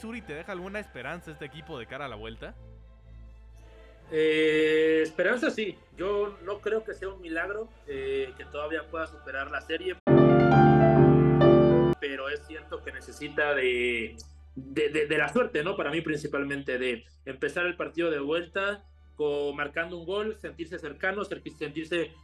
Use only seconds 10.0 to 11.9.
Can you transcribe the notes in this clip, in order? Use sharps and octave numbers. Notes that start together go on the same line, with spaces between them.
D2 C3 F3 A3 D5
D5
F5
F5
D2 C3 F3 A3 G5
F5
E5
D2 C3 F3 A3
D2 C3 F3 A3 D5
B4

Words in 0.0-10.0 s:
Suri, te deja alguna esperanza este equipo de cara a la vuelta? Eh, esperanza sí, yo no creo que sea un milagro eh, que todavía pueda superar la serie,